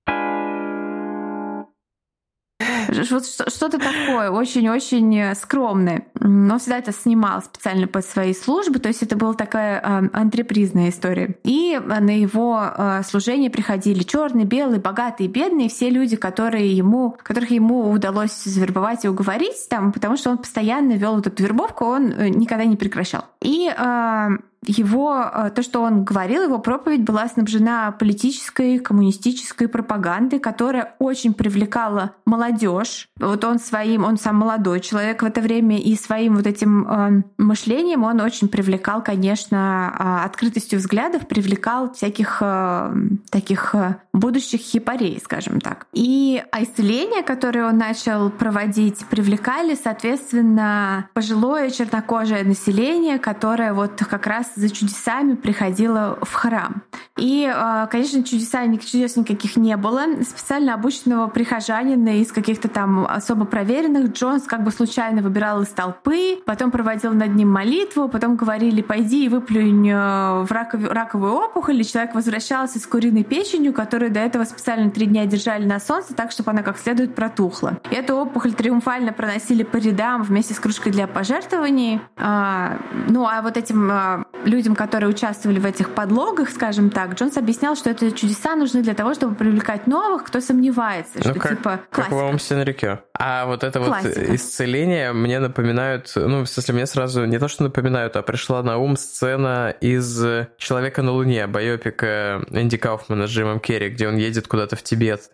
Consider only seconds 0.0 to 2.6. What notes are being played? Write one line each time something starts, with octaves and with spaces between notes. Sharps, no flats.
G#3 D4 F4 B4 G#5